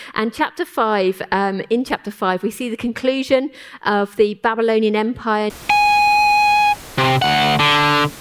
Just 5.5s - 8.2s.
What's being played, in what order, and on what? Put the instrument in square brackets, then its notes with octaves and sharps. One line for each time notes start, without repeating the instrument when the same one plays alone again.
[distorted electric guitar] G#5
C3
D2 F#5
D3